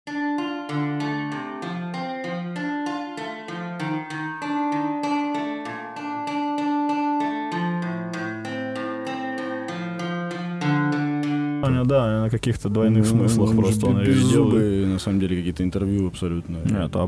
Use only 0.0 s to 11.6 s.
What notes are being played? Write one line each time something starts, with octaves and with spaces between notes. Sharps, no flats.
D4
F4
D3
A3
C3
F3
C4
F3
D4
F4
A3
F3
D#3
D#3
D4
D#3
D4
A3
A#2
D4
D4
D4
D4
A3
F3
A2
A2
C4
A2
C4
A2
F3
F3
F3
D3
D3
D3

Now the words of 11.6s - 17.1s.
у типа, него, да, на каких-то двойных ну, смыслах же просто он беззубые, на самом деле, какие-то интервью абсолютно. Нет, а